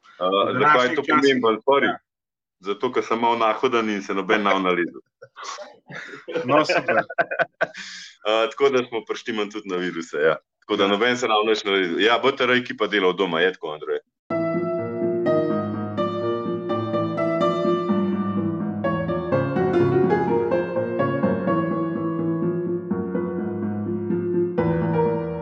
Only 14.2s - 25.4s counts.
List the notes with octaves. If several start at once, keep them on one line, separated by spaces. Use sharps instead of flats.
E3 E5
F3
A#2
F3
D#3 D#5
G#2
G#2
F3 D5
A#2
F3
A2 D5
E3 D5
E3 E5
F3 D5
F3
G2
G#2
E3
G#2
E2 C#5
F3 D5
C#3 C5
F2 F#4
F4
C#3
F#4
F2
G#4
F3 A#4
F3 C5
A#2 C5
C#3 C#5
F#2 C5
E3 C#5
E3
E3
E3
F3
F3
F#2
F3 B4
G#2
G#2
F3
F3
F3
E2 B4
E2
A#4
E2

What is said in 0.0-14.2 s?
Uh, zakaj je to časih, pomembno? Sorry. ja. Zato, ker sem malo nahoden in se noben nav nalezel. No. Uh, tako da smo prišli manj tudi na viruse. Ja. Tako da noben se nam več naredil. Ja, BTR ekipa dela od doma, je tako, Andrej.